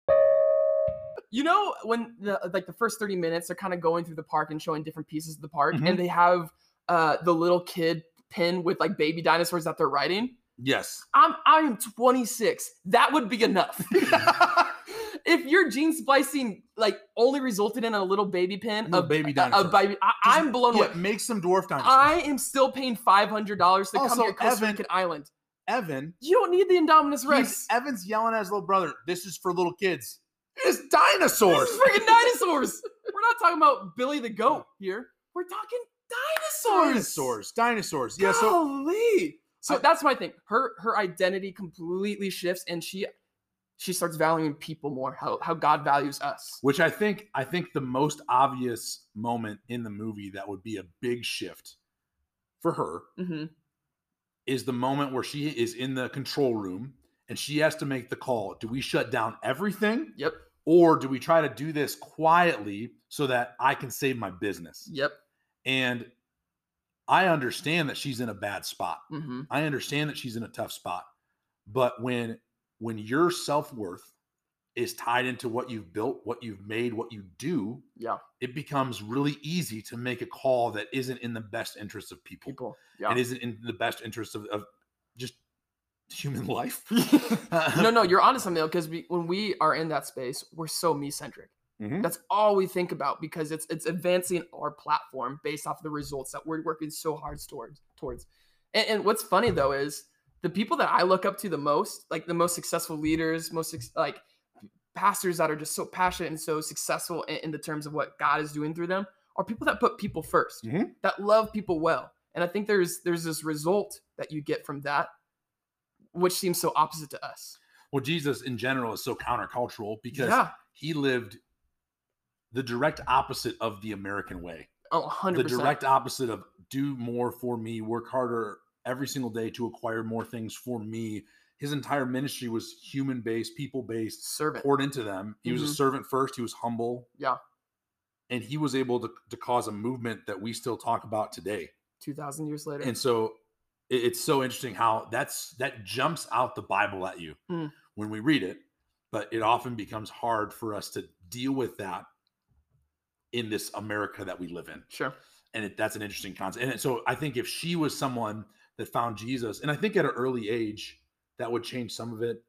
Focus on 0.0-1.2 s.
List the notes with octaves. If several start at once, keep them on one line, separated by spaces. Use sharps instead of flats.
C#5 D#5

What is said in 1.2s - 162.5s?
You know when the like the first 30 minutes they're kind of going through the park and showing different pieces of the park, Mhm. and they have uh the little kid pin with like baby dinosaurs that they're riding. yes. I'm I am 26. That would be enough. if your gene splicing like only resulted in a little baby pin, a baby a- a, baby, I, I'm blown yeah, away. make some dwarf dinosaurs. I am still paying five hundred dollars to come Also, here to Costa Rican Island. Evan, You don't need the Indominus Rex. Evan's yelling at his little brother, "This is for little kids." It's dinosaurs. This is freaking dinosaurs. We're not talking about Billy the goat here. We're talking dinosaurs. dinosaurs. Dinosaurs. Yeah, so So I- that's my thing. Her her identity completely shifts, and she she starts valuing people more. How how God values us. which I think I think the most obvious moment in the movie that would be a big shift for her hmm is the moment where she is in the control room and she has to make the call. Do we shut down everything Yep. or do we try to do this quietly so that I can save my business? Yep. And I understand that she's in a bad spot. hmm I understand that she's in a tough spot. But when when your self-worth is tied into what you've built, what you've made, what you do, Yeah. it becomes really easy to make a call that isn't in the best interest of people People. Yeah. and isn't in the best interest of, of just human life. no, no, you're onto something because when we are in that space, we're so me centric. Mhm. That's all we think about because it's it's advancing our platform based off of the results that we're working so hard towards. Towards, and, and what's funny though is the people that I look up to the most, like the most successful leaders, most like pastors that are just so passionate and so successful in, in the terms of what God is doing through them, are people that put people 1st Mhm. that love people well. And I think there's there's this result that you get from that, which seems so opposite to us. Well, Jesus in general is so countercultural because yeah, he lived the direct opposite of the American way. oh, 100 percent. The direct opposite of do more for me, work harder every single day to acquire more things for me. His entire ministry was human based, people based, servant. poured into them. He was a Mhm. servant first. He was humble. Yeah. And he was able to, to cause a movement that we still talk about today. Two thousand years later. And so it- it's so interesting how that's that jumps out the Bible at you Mm. when we read it, but it often becomes hard for us to deal with that in this America that we live in. sure. And it, that's an interesting concept. And so I think if she was someone that found Jesus, and I think at an early age, that would change some of it.